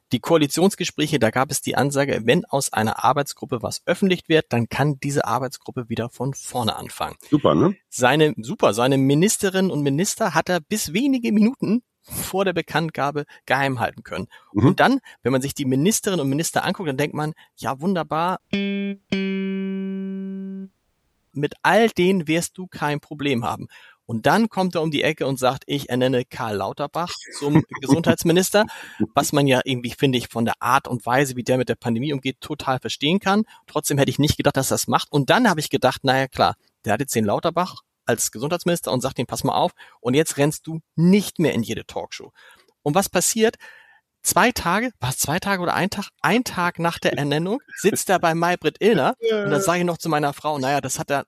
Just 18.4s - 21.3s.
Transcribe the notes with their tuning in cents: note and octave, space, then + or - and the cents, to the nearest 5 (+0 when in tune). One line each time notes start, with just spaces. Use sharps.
G3 +25
G3 -30